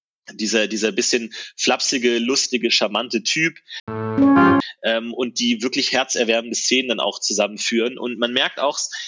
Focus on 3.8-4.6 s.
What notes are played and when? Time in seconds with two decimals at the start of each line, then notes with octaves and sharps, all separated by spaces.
3.88 A2
4.18 C#4 C#5
4.36 G#2 F3 F4 G4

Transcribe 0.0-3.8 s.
dieser, dieser bisschen flapsige, lustige, charmante Typ